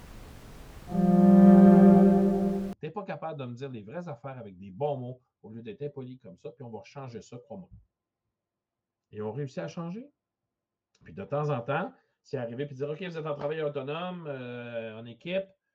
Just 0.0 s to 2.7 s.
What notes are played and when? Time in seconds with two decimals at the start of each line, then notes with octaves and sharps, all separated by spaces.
0.91 F3 G3